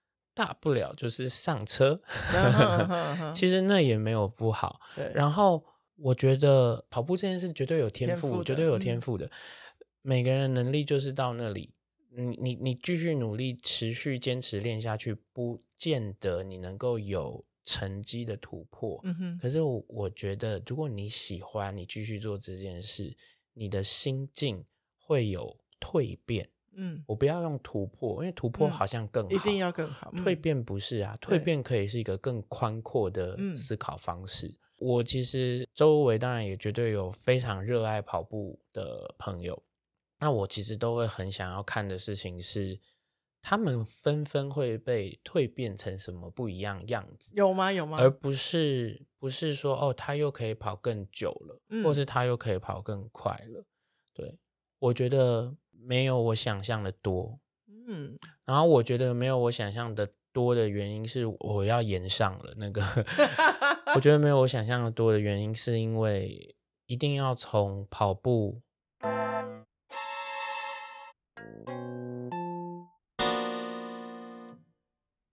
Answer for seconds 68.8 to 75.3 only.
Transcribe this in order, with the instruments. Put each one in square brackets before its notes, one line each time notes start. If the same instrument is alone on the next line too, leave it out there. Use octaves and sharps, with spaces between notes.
[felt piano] A2 [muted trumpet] C4 [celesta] B4 [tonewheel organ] E5 A5
[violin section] C#5 A5 A#5 C6 E6
[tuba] A1 [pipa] A#3
[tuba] B2 [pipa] C4 C#4 C5
[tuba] F3 [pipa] A5
[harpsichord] F3 A#3 B3 D4 F#4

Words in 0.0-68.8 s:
大不了就是上车。其实那也没有不好。对。然后我觉得跑步这件事绝对有天赋，绝对有天赋的。每个人的能力就是到那里，你你你继续努力，持续坚持练下去，不见得你能够有成绩的突破。嗯哼。可是我我觉得，如果你喜欢，你继续做这件事，你的心境会有蜕变。嗯，我不要用突破，因为突破好像更好，嗯、一定要更好。蜕变不是啊，蜕变可以是一个更宽阔的思考方式。嗯、我其实周围当然也绝对有非常热爱跑步的朋友。那我其实都会很想要看的事情是，他们纷纷会被蜕变成什么不一样样子？有吗？有吗？而不是不是说哦，他又可以跑更久了，嗯、或是他又可以跑更快了。对，我觉得没有我想象的多。嗯，然后我觉得没有我想象的多的原因是我要延上了那个。我觉得没有我想象的多的原因是因为一定要从跑步。